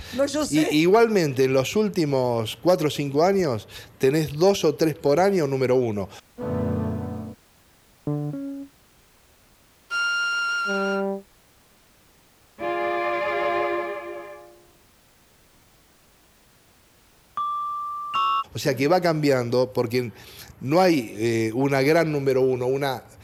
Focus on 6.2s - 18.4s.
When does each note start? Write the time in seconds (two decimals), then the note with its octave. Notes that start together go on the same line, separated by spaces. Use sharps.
6.39 F#2 A#2 D3 A3 B3
8.07 D3
8.33 C#4
9.92 F6
10.68 G3
12.59 F4 G#4 D5
17.37 D6
18.14 C#6 E6 F7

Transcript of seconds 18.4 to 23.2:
O sea que va cambiando porque no hay eh, una gran número uno, una,